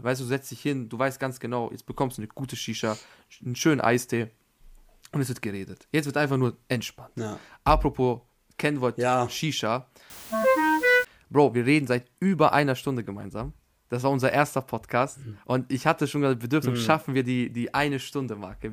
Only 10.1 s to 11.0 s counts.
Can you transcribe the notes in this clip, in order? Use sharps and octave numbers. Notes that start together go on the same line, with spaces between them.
A3
C5
D#4
B4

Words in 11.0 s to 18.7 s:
Bro, wir reden seit über einer Stunde gemeinsam. Das war unser erster Podcast. Und ich hatte schon gesagt, wir dürfen, schaffen wir die, die eine Stunde Marke.